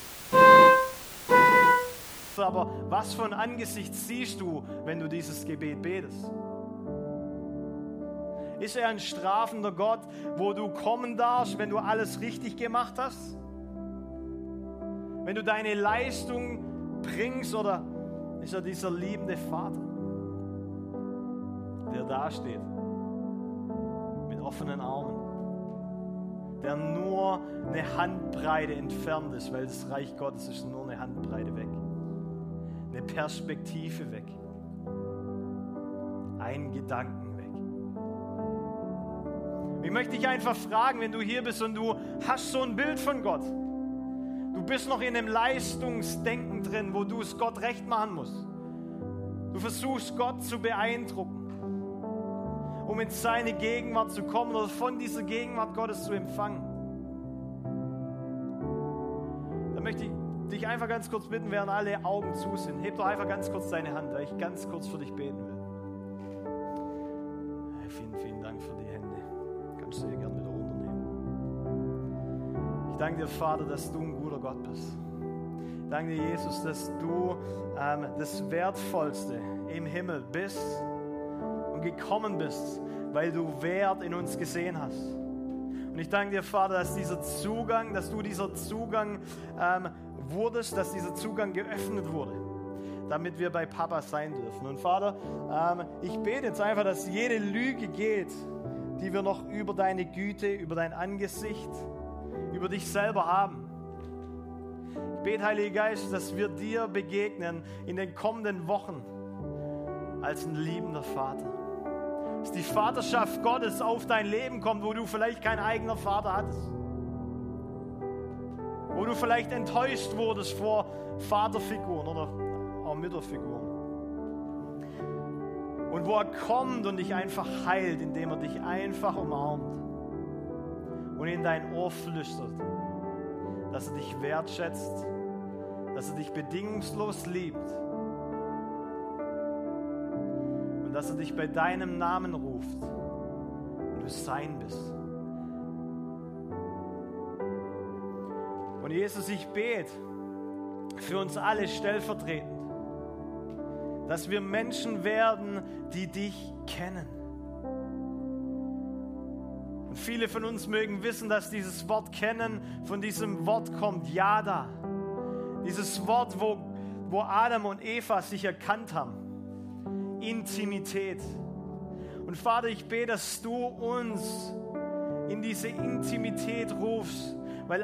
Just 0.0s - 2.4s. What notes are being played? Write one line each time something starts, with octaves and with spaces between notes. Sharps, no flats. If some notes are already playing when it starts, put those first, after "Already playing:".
C5
B4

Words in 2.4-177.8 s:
aber, was ein Angesicht siehst du, wenn du dieses Gebet betest? Ist er ein strafender Gott, wo du kommen darfst, wenn du alles richtig gemacht hast? Wenn du deine Leistung bringst oder ist er dieser liebende Vater, der dasteht mit offenen Armen, der nur eine Handbreite entfernt ist, weil das Reich Gottes ist nur eine Handbreite weg, eine Perspektive weg, ein Gedanken ich möchte dich einfach fragen, wenn du hier bist und du hast so ein Bild von Gott. Du bist noch in einem Leistungsdenken drin, wo du es Gott recht machen musst. Du versuchst Gott zu beeindrucken, um in seine Gegenwart zu kommen oder von dieser Gegenwart Gottes zu empfangen. Dann möchte ich dich einfach ganz kurz bitten, während alle Augen zu sind. Heb doch einfach ganz kurz deine Hand, da ich ganz kurz für dich beten will. Vielen, vielen Dank für die Hände kannst du dir gerne wieder runternehmen. Ich danke dir, Vater, dass du ein guter Gott bist. Danke dir, Jesus, dass du ähm, das Wertvollste im Himmel bist und gekommen bist, weil du Wert in uns gesehen hast. Und ich danke dir, Vater, dass dieser Zugang, dass du dieser Zugang ähm, wurdest, dass dieser Zugang geöffnet wurde, damit wir bei Papa sein dürfen. Und Vater, ähm, ich bete jetzt einfach, dass jede Lüge geht, die wir noch über deine Güte, über dein Angesicht, über dich selber haben. Ich bete, Heiliger Geist, dass wir dir begegnen in den kommenden Wochen als ein liebender Vater. Dass die Vaterschaft Gottes auf dein Leben kommt, wo du vielleicht kein eigener Vater hattest. Wo du vielleicht enttäuscht wurdest vor Vaterfiguren oder auch Mütterfiguren. Und wo er kommt und dich einfach heilt, indem er dich einfach umarmt und in dein Ohr flüstert, dass er dich wertschätzt, dass er dich bedingungslos liebt und dass er dich bei deinem Namen ruft und du sein bist. Und Jesus, ich bete für uns alle stellvertretend dass wir Menschen werden, die dich kennen. Und viele von uns mögen wissen, dass dieses Wort kennen von diesem Wort kommt, Yada. Dieses Wort, wo, wo Adam und Eva sich erkannt haben. Intimität. Und Vater, ich bete, dass du uns in diese Intimität rufst, weil